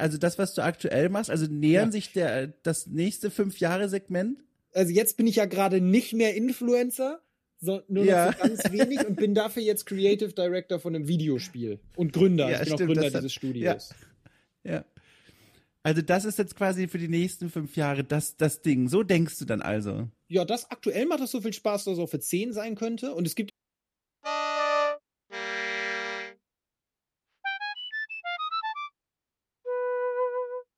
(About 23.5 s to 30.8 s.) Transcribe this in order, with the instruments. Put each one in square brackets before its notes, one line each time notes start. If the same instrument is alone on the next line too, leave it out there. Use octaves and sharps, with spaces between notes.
[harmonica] D4 D#5
[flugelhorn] D5
[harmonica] G3 A#3
[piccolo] G5
G#5
F#7
A6
E7
F5
D#6
E6
A5
D6
[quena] B4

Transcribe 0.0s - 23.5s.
Also das, was du aktuell machst, also nähern ja. sich der das nächste fünf Jahre Segment? Also jetzt bin ich ja gerade nicht mehr Influencer, so, nur noch ja. so ganz wenig und bin dafür jetzt Creative Director von einem Videospiel und Gründer. Ja, ich bin stimmt, auch Gründer dieses Studios. Ja. ja. Also das ist jetzt quasi für die nächsten fünf Jahre das, das Ding. So denkst du dann also. Ja, das aktuell macht das so viel Spaß, dass es auch für zehn sein könnte. Und es gibt